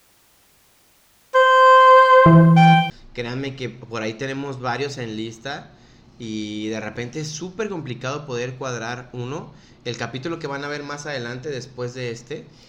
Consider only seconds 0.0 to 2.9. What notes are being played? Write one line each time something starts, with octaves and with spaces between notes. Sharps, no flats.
C5
E3
G5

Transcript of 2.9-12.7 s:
Créanme que por ahí tenemos varios en lista y de repente es súper complicado poder cuadrar uno el capítulo que van a ver más adelante después de este,